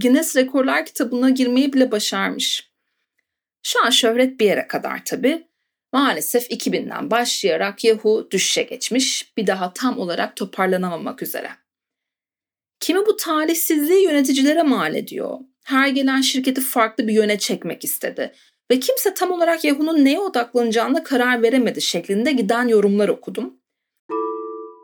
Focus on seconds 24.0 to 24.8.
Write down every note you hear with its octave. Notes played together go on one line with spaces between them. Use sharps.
E4 F4 A4 B5 D6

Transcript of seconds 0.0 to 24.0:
Guinness Rekorlar kitabına girmeyi bile başarmış. Şu an şöhret bir yere kadar tabii. Maalesef 2000'den başlayarak Yahoo düşüşe geçmiş, bir daha tam olarak toparlanamamak üzere. Kimi bu talihsizliği yöneticilere mal ediyor. Her gelen şirketi farklı bir yöne çekmek istedi ve kimse tam olarak Yahoo'nun neye odaklanacağına karar veremedi şeklinde giden yorumlar okudum.